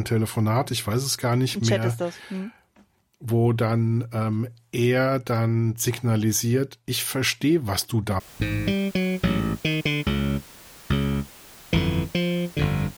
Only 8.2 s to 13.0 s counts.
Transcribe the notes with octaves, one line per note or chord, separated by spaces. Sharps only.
A1 G#2
G3
F#3
A1 G#2 F#3
D#3
D3
C#2 C#3
C#2 C#3
G1 F2 D3 E3
F3
G1 F2 D3